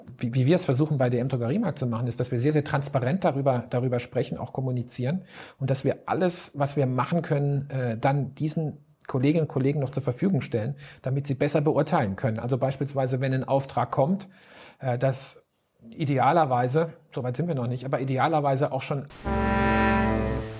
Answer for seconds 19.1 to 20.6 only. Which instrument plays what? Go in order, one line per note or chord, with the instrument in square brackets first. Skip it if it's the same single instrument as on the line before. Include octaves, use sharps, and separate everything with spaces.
[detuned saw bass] C2 [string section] A2 [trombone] G3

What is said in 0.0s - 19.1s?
wie, wie wir es versuchen bei DM Drogeriemarkt zu machen, ist, dass wir sehr sehr transparent darüber darüber sprechen, auch kommunizieren und dass wir alles, was wir machen können, äh, dann diesen Kolleginnen und Kollegen noch zur Verfügung stellen, damit sie besser beurteilen können. Also beispielsweise, wenn ein Auftrag kommt, dass idealerweise, soweit sind wir noch nicht, aber idealerweise auch schon